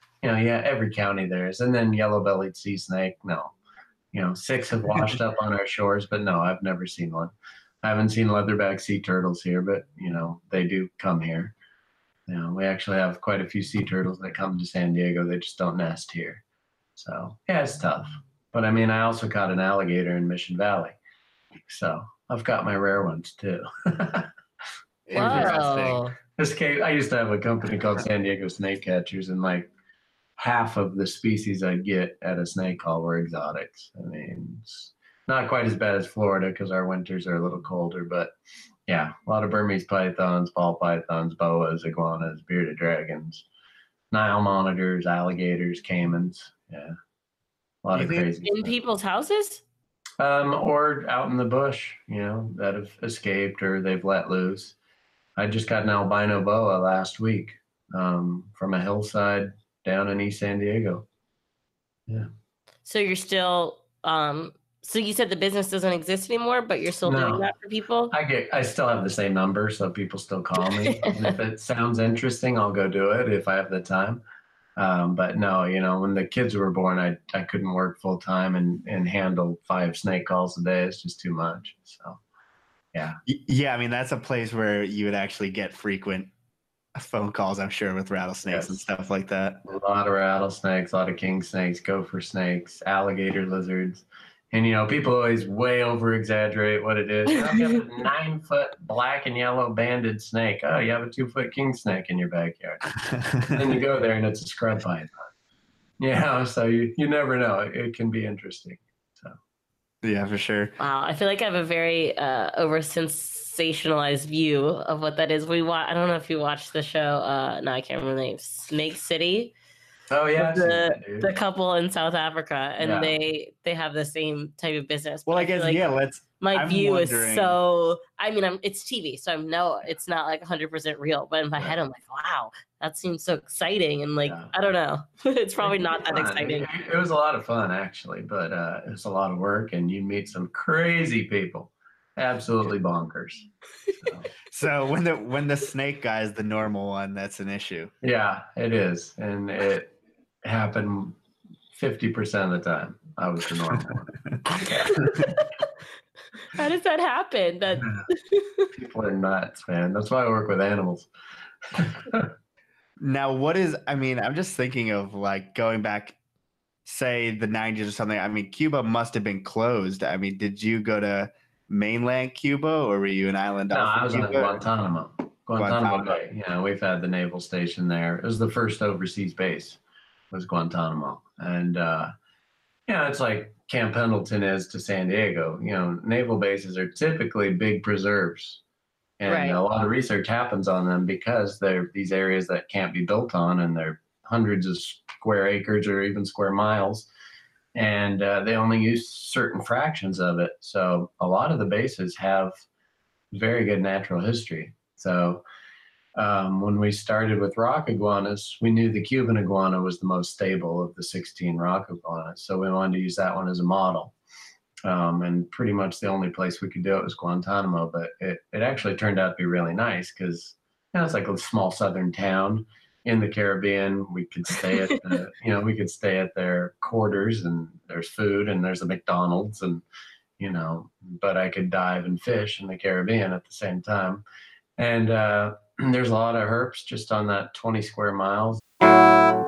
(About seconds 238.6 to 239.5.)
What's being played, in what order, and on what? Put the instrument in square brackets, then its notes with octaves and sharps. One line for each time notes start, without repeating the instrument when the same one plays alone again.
[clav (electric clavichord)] A2 F#3 [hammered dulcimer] C4 F#4 A4 [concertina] E4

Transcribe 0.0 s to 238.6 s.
you know, yeah, every county there is, and then yellow-bellied sea snake. No, you know, six have washed up on our shores, but no, I've never seen one. I haven't seen leatherback sea turtles here, but you know, they do come here. You know, we actually have quite a few sea turtles that come to San Diego. They just don't nest here. So yeah, it's tough. But I mean, I also caught an alligator in Mission Valley, so I've got my rare ones too. Interesting. Whoa. This case, I used to have a company called San Diego Snake Catchers, and like half of the species I'd get at a snake call were exotics. I mean, it's not quite as bad as Florida because our winters are a little colder, but yeah, a lot of Burmese pythons, ball pythons, boas, iguanas, bearded dragons, Nile monitors, alligators, caimans. Yeah, a lot You of think- crazy. In stuff. people's houses? Um, or out in the bush, you know, that have escaped or they've let loose. I just got an albino boa last week um, from a hillside down in East San Diego. Yeah. So you're still um so you said the business doesn't exist anymore, but you're still No. doing that for people? I get, I still have the same number, so people still call me. and if it sounds interesting, I'll go do it if I have the time. Um, but no, you know, when the kids were born, I I couldn't work full time and and handle five snake calls a day. It's just too much. So yeah. Yeah, I mean that's a place where you would actually get frequent phone calls, I'm sure, with rattlesnakes Yes. and stuff like that. a lot of rattlesnakes, a lot of king snakes, gopher snakes, alligator lizards. And you know, people always way over exaggerate what it is. You, know, you have a nine foot black and yellow banded snake. Oh, you have a two foot king snake in your backyard. then you go there and it's a scrub python. Yeah, so you, you never know. It, it can be interesting. So yeah, for sure. Wow, I feel like I have a very uh, over sensationalized view of what that is. We wa- I don't know if you watched the show. Uh, no, I can't remember the name. Snake City. Oh yeah, The- that. The couple in South Africa, and Yeah. they they have the same type of business. Well, but I guess like yeah. Let's. my I'm view wondering- is so. I mean, I'm it's TV, so I'm no. it's not like 100 percent real. But in my Yeah. head, I'm like, wow, that seems so exciting, and like Yeah. I don't know, it's probably It not that was fun. exciting. It, it was a lot of fun actually, but uh, it was a lot of work, and you meet some crazy people, absolutely bonkers. So, So when the when the snake guy is the normal one, that's an issue. yeah, it is, and it happened fifty percent of the time. I was the normal one. How does that happen? That People are nuts, man. That's why I work with animals. Now, what is? I mean, I'm just thinking of like going back, say the 90s or something. I mean, Cuba must have been closed. I mean, did you go to mainland Cuba or were you an island No, off I was on Cuba? Guantanamo. Guantanamo Guantanamo. Bay. You know, we've had the naval station there. It was the first overseas base. Was Guantanamo, and uh, you know, it's like Camp Pendleton is to San Diego. You know, naval bases are typically big preserves, and Right. a lot of research happens on them because they're these areas that can't be built on, and they're hundreds of square acres or even square miles. And uh, they only use certain fractions of it. So a lot of the bases have very good natural history. So um, when we started with rock iguanas, we knew the Cuban iguana was the most stable of the 16 rock iguanas. So we wanted to use that one as a model. Um, and pretty much the only place we could do it was Guantanamo. But it, it actually turned out to be really nice because you know, it's like a small southern town in the Caribbean. We could stay at the, you know, we could stay at their quarters and there's food and there's a McDonald's and, you know, but I could dive and fish in the Caribbean at the same time. And uh, there's a lot of herps just on that 20 square miles.